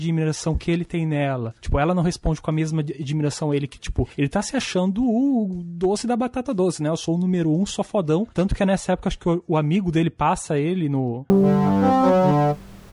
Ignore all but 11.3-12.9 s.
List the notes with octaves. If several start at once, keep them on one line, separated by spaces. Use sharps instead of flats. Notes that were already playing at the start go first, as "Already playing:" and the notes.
Already playing: G3
D3
G2
C4
F#3
D3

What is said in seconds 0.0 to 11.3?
admiração que ele tem nela, tipo, ela não responde com a mesma ad- admiração ele, que, tipo, ele tá se achando o doce da batata doce, né? Eu sou o número um, sou fodão. Tanto que é nessa época, acho que o, o amigo dele passa ele no,